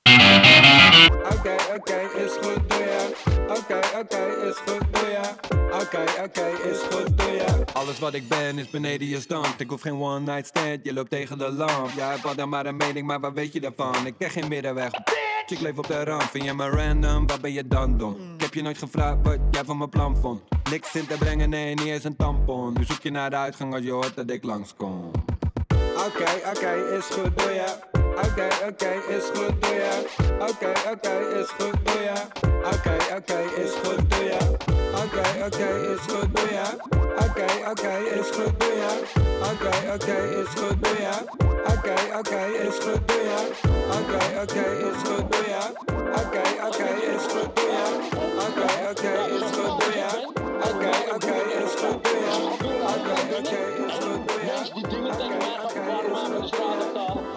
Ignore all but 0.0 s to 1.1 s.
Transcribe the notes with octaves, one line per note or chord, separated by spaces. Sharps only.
B2
G2
C3 D#4
C#3
F#2
E3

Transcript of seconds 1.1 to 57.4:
Oké, oké, is goed, doe ja. Oké, oké, is goed, doe ja. Oké, oké, is goed, doe ja. Alles wat ik ben is beneden je stand. Ik hoef geen one night stand, je loopt tegen de lamp. Ja, ik had dan maar een mening, maar wat weet je daarvan? Ik ken geen middenweg. Ik leef op de rand, vind je me random, wat ben je dan dom? Ik heb je nooit gevraagd wat jij van mijn plan vond. Niks in te brengen, nee, niet eens een tampon. Nu zoek je naar de uitgang als je hoort dat ik langskom. Oké, oké, is goed, doe ja. Oké, oké, is goed, doe ja. Oké, oké, is goed, doe ja. Oké, oké, is goed, doe ja. Oké, okay, oké, okay, is goed, doe ja. Oké, okay, oké, is goed, doe ja. Oké, oké, is goed, doe ja. Oké, oké, is goed, doe ja. Oké, oké, is goed, doe ja. Oké, oké, is goed, doe ja. Oké, oké, is goed, doe ja. Oké, oké, is goed, doe ja. Oké, oké, is goed, doe ja. Mensen die dingen tegen mij gaan verwarmen, dus is het al.